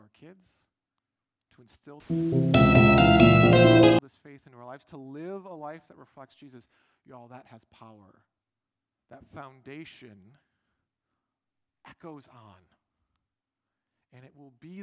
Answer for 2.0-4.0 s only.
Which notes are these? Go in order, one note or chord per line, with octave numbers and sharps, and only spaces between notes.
E3
C3
C#2 E5
C#2 E5
E3 F5
A#2 E5
A#1
C5
E4
G#4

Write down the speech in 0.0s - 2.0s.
our kids, to instill